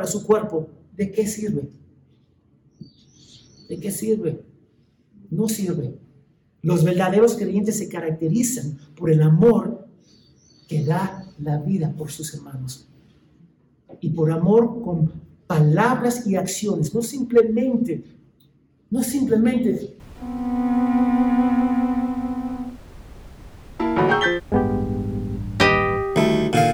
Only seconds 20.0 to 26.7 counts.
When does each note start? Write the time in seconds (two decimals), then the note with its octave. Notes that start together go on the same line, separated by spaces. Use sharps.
20.20 B3 C4
23.80 A#3 E4 A5
23.96 A1 A#2 D3 F#3 F#4 B5
24.09 G#4 G5 A#5 C#6 E6 G6
24.21 F3 C5 G6 A6 B6 G7
24.52 A1 G2 G#3 B3 G4
25.60 D#2 G3 G4 B4 D#5
26.16 D2 D#3 G3 A3 D#4 E4 A4
26.53 A#2 D3 D#3 F5